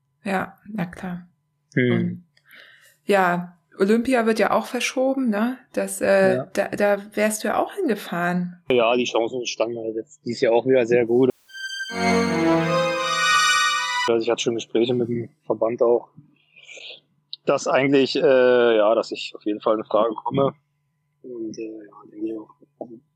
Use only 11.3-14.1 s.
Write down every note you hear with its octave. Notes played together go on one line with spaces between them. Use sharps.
G6
F#2 A#3 C7 C#7
E3
C5 D#6
D6 D#6 F#6 A#6
B5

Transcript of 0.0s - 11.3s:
Ja, na klar. Hm. ja, Olympia wird ja auch verschoben, ne? Das, äh, ja. da, da wärst du ja auch hingefahren. Ja, die Chancen standen halt jetzt dies Jahr auch wieder sehr gut.